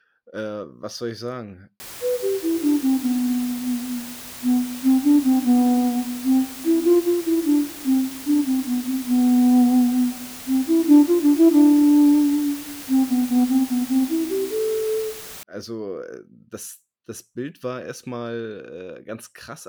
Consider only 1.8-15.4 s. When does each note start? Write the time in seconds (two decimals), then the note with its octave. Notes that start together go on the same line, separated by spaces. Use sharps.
2.02 B4
2.22 G4
2.42 E4
2.62 D4
2.82 C4
3.02 B3
4.43 B3
4.84 C4
5.04 D4
5.24 C4
5.44 B3
6.24 C4
6.65 E4
6.85 F4
7.06 F4
7.26 E4
7.45 D4
7.85 C4
8.26 D4
8.46 C4
8.66 B3
8.86 C4
9.06 B3
10.47 C4
10.67 E4
10.87 D4
11.08 F4
11.23 D4
11.37 E4
11.53 D4
12.89 C4
13.09 B3
13.29 B3
13.49 C4
13.69 B3
13.89 C4
14.10 E4
14.30 G4
14.50 A4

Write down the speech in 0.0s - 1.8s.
äh, was soll ich sagen?